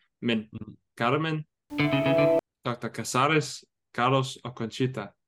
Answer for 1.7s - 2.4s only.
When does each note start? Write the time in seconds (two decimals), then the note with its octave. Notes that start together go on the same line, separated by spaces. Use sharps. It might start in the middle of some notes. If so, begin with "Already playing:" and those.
Already playing: D4
1.80 D3 E4
1.93 C#3
2.05 C#3 E3
2.18 D3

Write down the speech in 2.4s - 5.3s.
Dr. Casares, Carlos og Conchita